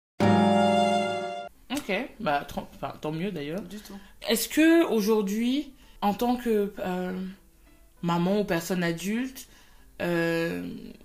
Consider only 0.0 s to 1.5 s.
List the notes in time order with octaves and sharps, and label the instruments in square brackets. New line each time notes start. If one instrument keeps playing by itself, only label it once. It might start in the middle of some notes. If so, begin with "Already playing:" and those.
[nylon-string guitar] G#2 [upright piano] E3 F#3 [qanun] G3 A#4 [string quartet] F5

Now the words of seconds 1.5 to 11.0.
Ok, bah enfin, tant mieux d'ailleurs. du tout. Est-ce que aujourd'hui, en tant que euh, maman ou personne adulte, euh,